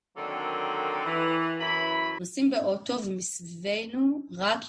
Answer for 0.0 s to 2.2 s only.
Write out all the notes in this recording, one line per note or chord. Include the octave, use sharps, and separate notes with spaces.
D3 D#3 F#3 A#3 C4 A4
E3
F#2 E3 E4 B5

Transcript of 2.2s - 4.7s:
נוסעים באוטו ומסביבנו רק